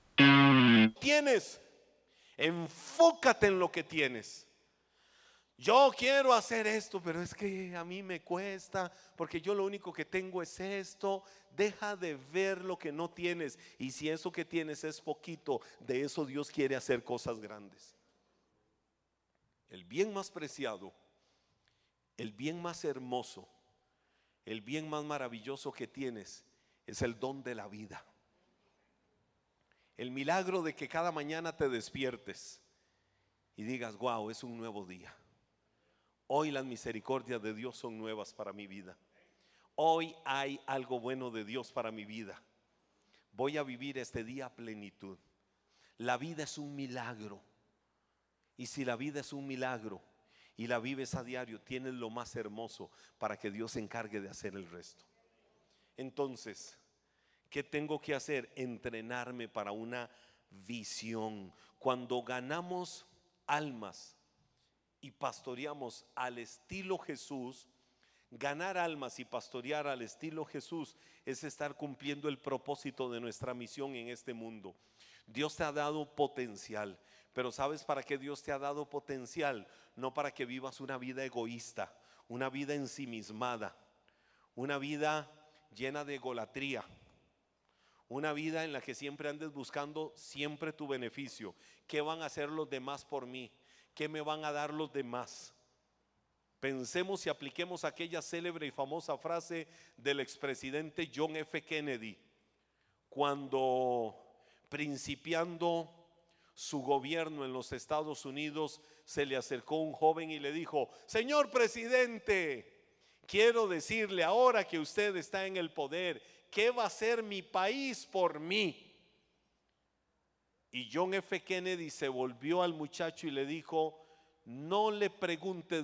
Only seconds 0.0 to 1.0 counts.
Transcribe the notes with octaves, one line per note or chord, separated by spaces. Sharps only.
C#3
C3
B2
A#2
A2